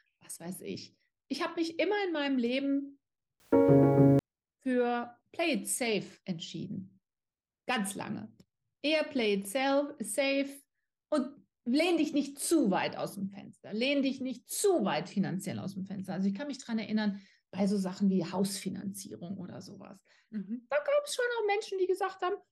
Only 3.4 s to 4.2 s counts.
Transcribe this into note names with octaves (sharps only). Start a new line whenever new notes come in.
C#4 A#4
C#3
C#4
C#3